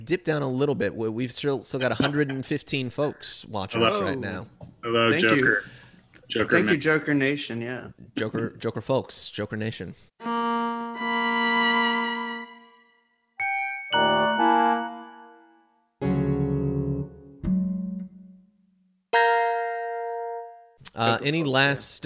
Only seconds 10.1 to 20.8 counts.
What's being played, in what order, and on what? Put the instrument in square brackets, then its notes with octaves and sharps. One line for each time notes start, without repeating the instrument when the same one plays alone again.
[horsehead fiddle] A#3
A#3 B5
[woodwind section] G5 [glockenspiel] C#7
[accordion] D#2 A#2 D#3 [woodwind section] A3 [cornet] D5 [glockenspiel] A#5 F#6 F#7
[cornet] A#3 [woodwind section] E4 [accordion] G#5 A5
[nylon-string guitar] D2 C#3 F3 F#3 C#4 G#4
[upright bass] F#3 G#3
[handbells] A#4 F5 A#5 G6 G#6 A#6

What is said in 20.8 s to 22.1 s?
Uh, any last